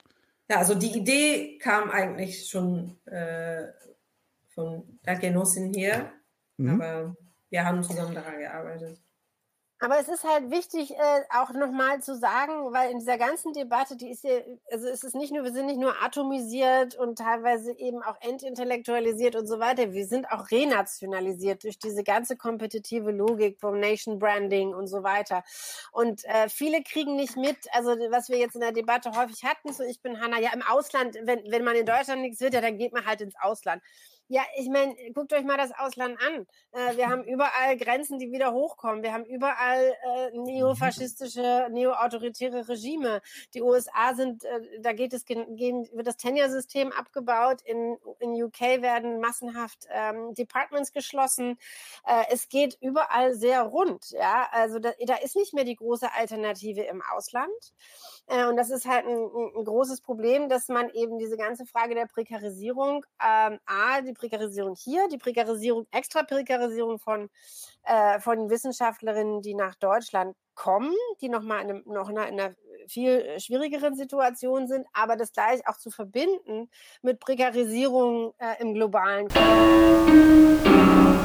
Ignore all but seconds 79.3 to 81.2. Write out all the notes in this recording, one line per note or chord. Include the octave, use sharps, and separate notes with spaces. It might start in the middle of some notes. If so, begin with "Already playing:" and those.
E4 C#5 E5
D#4
F#3 G3 C#4 D#4 G4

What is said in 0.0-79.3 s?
ja, also die Idee kam eigentlich schon äh, von der Genossin hier, mhm. aber wir haben zusammen daran gearbeitet. Aber es ist halt wichtig, äh, auch nochmal zu sagen, weil in dieser ganzen Debatte, die ist ja, also es ist nicht nur, wir sind nicht nur atomisiert und teilweise eben auch entintellektualisiert und so weiter, wir sind auch renationalisiert durch diese ganze kompetitive Logik vom Nation Branding und so weiter. Und äh, viele kriegen nicht mit, also was wir jetzt in der Debatte häufig hatten, so ich bin Hanna, ja im Ausland, wenn, wenn man in Deutschland nichts wird, ja, dann geht man halt ins Ausland. Ja, ich meine, guckt euch mal das Ausland an. Äh, wir haben überall Grenzen, die wieder hochkommen. Wir haben überall äh, neofaschistische, neoautoritäre Regime. Die USA sind, äh, da geht es, gehen, wird das Tenure-System abgebaut. In, in UK werden massenhaft ähm, Departments geschlossen. Äh, es geht überall sehr rund. Ja, also da, da ist nicht mehr die große Alternative im Ausland. Äh, und das ist halt ein, ein großes Problem, dass man eben diese ganze Frage der Prekarisierung, ähm, A, die Prekarisierung hier, die Prekarisierung, extra Prekarisierung von, äh, von Wissenschaftlerinnen, die nach Deutschland kommen, die nochmal in, einem, noch in einer viel schwierigeren Situation sind, aber das gleich auch zu verbinden mit Prekarisierung äh, im globalen